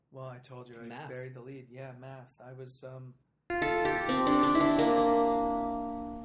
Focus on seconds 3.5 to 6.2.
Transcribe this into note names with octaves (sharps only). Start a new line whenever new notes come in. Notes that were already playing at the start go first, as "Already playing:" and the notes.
Already playing: F4
A4
G4
C4
D4
D4
E4
D4
A#3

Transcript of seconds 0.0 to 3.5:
Well, I told you I Math. buried the lead. Yeah, math. I was, um,